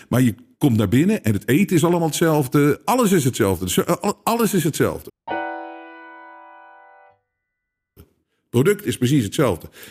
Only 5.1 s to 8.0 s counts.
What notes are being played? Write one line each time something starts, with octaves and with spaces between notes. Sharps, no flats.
E4 B4 D5 F#5 G5 A#5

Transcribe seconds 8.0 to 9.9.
Het product is precies hetzelfde.